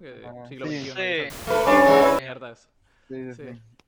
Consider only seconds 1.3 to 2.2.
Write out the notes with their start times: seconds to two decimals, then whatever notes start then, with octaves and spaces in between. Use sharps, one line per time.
1.47 A3 B4
1.67 G3 C#4 D4 B4
1.85 G#2 E3 G#3
2.01 E4 B4